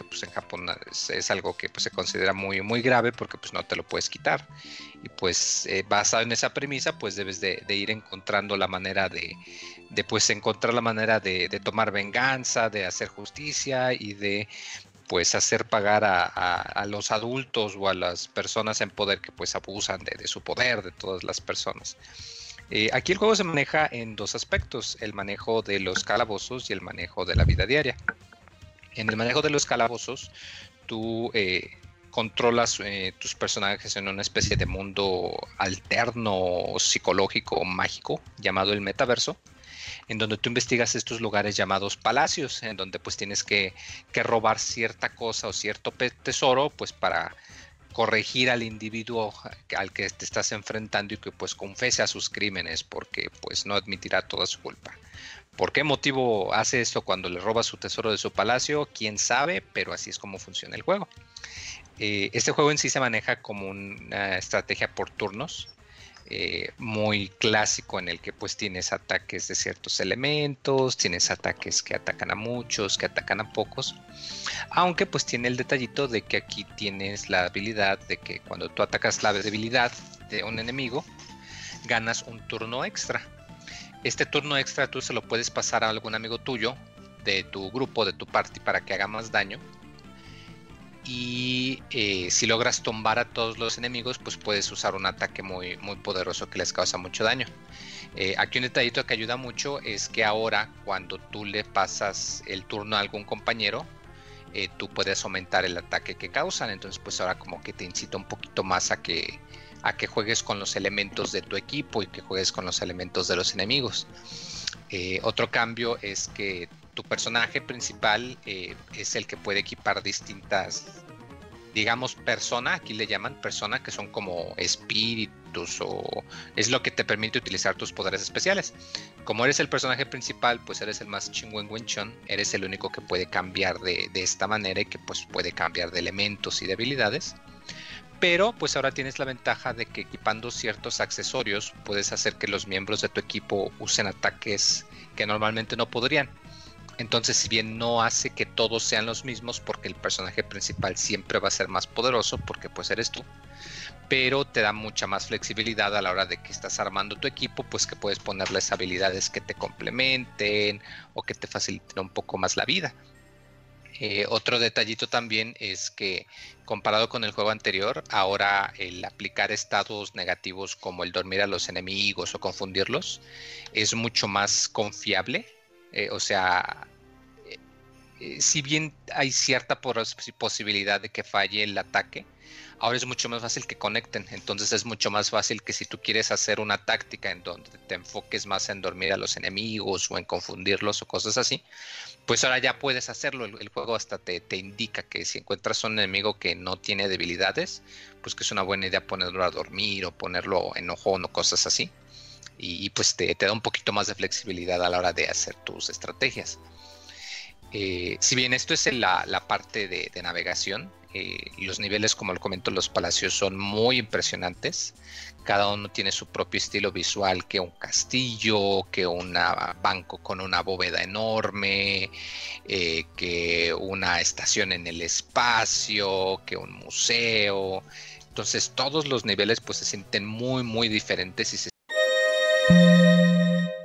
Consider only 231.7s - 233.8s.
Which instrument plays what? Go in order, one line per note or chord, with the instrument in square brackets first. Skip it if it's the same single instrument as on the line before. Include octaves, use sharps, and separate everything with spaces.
[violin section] C5 D#5 A#6
[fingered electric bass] F3